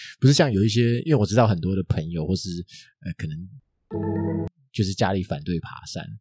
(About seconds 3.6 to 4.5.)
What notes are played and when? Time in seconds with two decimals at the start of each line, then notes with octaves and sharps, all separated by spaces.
3.91 G2 E3 G#3 A4
4.03 A4
4.16 A#4
4.28 B4